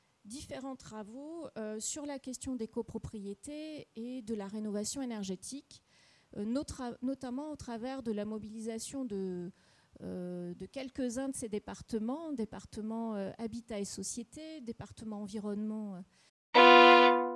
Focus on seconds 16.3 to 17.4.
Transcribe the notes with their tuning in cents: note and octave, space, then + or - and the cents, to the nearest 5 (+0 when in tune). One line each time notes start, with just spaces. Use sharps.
B3 +0 F4 +0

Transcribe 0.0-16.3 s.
différents travaux sur la question des copropriétés et de la rénovation énergétique, notamment au travers de la mobilisation de euh, quelques-uns de ces départements, euh, habitat et société, département environnement